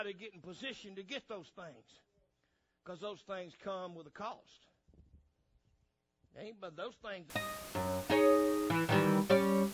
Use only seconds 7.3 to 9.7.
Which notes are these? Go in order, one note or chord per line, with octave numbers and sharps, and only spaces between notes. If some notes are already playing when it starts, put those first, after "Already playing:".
D#5
F#2
D#4 G#4 C#5
E3
D#3 E3 G3
G3 C#4 D5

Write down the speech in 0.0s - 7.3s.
to get in position to get those things. Because those things come with a cost. Ain't, but those things